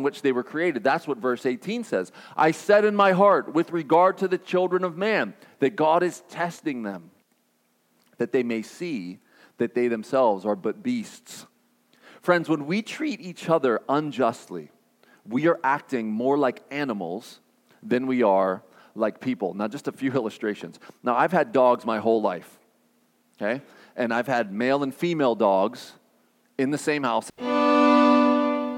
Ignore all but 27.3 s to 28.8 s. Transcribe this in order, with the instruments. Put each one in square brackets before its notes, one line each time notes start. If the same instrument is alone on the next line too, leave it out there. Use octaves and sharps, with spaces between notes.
[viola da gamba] B3 D4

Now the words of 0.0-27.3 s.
which they were created. That's what verse 18 says. I said in my heart, with regard to the children of man, that God is testing them, that they may see that they themselves are but beasts. Friends, when we treat each other unjustly, we are acting more like animals than we are like people. Now, just a few illustrations. Now, I've had dogs my whole life, okay? And I've had male and female dogs in the same house